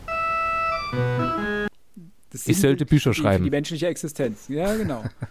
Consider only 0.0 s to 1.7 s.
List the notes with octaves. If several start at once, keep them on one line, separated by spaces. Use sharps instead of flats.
E5
D6
B2
E4
G#3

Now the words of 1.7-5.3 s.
ich sollte Bücher schreiben. Die menschliche Existenz. Ja, genau.